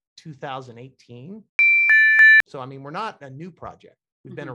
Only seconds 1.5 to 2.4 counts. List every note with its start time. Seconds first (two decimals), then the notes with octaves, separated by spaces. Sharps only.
1.59 D7
1.89 A6
2.19 A6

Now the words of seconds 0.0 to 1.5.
2018.